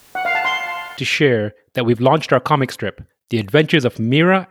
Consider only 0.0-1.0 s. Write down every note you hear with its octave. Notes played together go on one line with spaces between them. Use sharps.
F#5
F5
A5
C6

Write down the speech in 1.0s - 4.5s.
to share that we've launched our comic strip, The Adventures of Mira